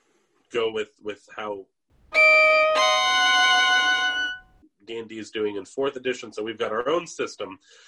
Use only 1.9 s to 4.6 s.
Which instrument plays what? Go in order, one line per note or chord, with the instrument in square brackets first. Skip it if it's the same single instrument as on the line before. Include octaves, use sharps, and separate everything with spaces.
[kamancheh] D#5 [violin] D7
[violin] F#5 C6
[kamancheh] F#6